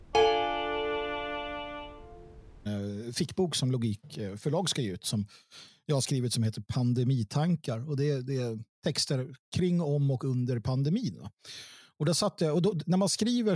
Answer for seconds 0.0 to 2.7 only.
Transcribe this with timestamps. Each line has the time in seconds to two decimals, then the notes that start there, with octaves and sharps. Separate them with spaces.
0.15 D4 F4 A4 G#5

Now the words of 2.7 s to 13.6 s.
uh, fickbok som Logikförlag ska ge ut som jag har skrivit som heter Pandemitankar. Och det, det är texter kring, om och under pandemin. Va? Och, där satt jag, och då, när man skriver